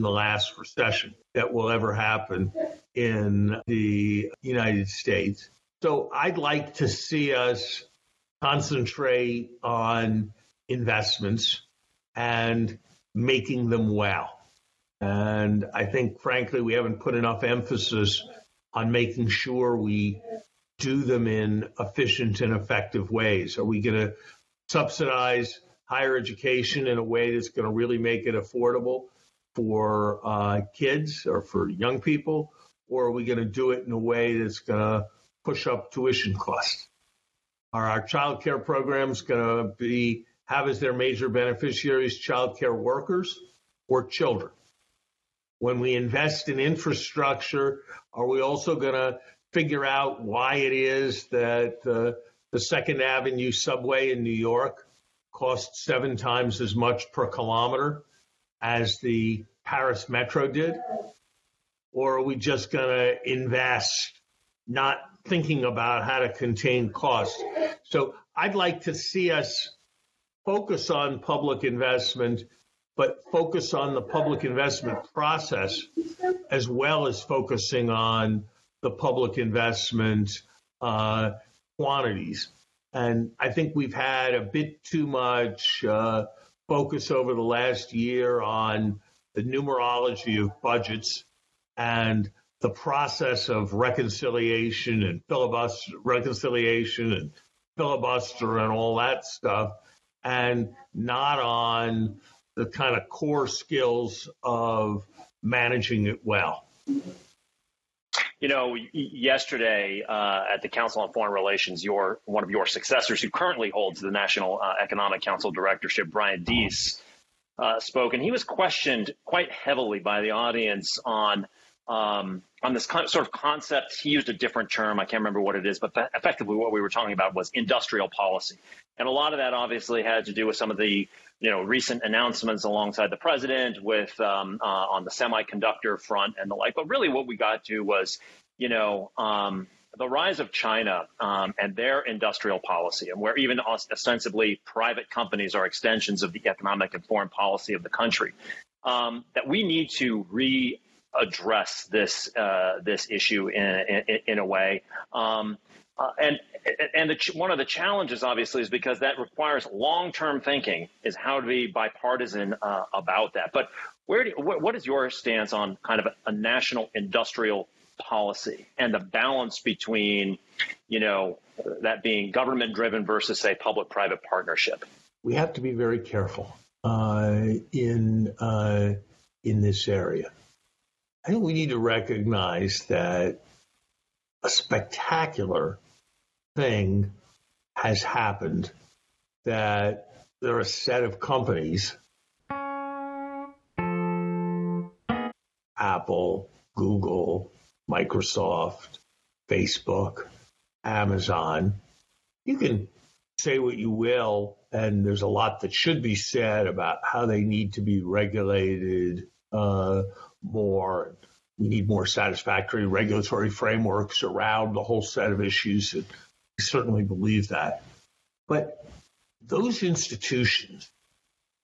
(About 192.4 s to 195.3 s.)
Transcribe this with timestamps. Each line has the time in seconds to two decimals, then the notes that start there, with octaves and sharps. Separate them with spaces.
192.50 C#4
193.78 F3 A4
195.10 A#3 B3 D#4 G#4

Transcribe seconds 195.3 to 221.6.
Apple, Google, Microsoft, Facebook, Amazon. You can say what you will, and there's a lot that should be said about how they need to be regulated uh, more. We need more satisfactory regulatory frameworks around the whole set of issues. And we certainly believe that. But those institutions,